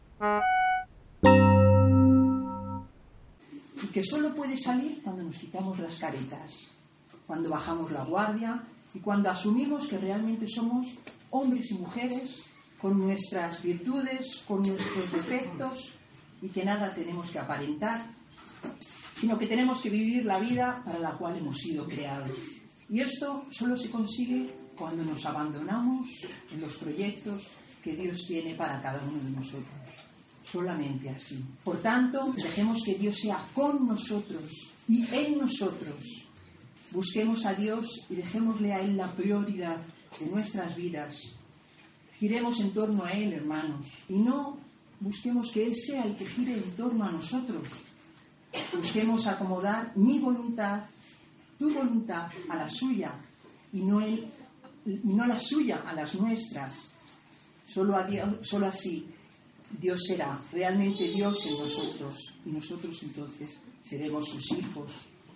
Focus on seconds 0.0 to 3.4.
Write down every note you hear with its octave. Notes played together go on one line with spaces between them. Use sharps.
G#3
F#5
G2 C4 A#5 E6